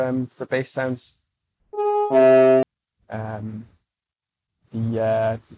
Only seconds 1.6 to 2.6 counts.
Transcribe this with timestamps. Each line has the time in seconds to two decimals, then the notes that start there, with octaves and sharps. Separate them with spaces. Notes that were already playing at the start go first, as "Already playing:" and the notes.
1.74 G#4
2.11 C3